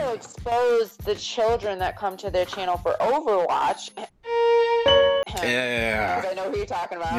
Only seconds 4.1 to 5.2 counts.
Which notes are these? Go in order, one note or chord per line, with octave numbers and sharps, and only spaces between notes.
A#4
C#5 F#7